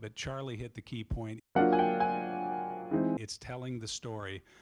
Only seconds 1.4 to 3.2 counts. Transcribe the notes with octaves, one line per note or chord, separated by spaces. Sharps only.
F#3 A#3 D4 F4 F#5
G#5
G5
G#5
E3 G#3 C4 D#4